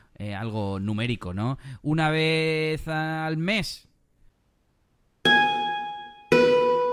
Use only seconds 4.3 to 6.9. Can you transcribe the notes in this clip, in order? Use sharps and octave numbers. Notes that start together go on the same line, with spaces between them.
G#5
B4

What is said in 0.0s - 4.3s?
eh, algo numérico, ¿no? Una vez al mes.